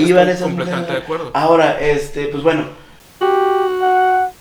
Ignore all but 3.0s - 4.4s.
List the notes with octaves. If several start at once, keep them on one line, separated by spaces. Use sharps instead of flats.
F#4 G4
F#5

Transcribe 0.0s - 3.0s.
ahí van completamente de acuerdo. Ahora, este, pues bueno,